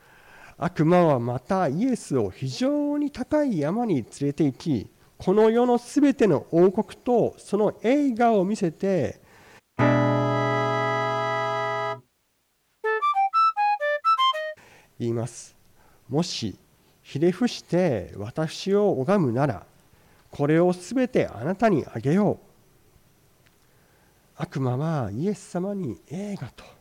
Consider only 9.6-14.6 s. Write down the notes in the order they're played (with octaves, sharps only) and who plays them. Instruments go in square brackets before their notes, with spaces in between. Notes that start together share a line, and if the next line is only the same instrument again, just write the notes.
[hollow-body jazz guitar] B2 G#3 D4 [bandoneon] G#4 E5 B5
[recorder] A4
D6
G5
E6
G#5
D5
E6
C6
D#5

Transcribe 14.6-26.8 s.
言います。もしひれ伏して私を拝むならこれをすべてあなたにあげよう。悪魔はイエス様に映画と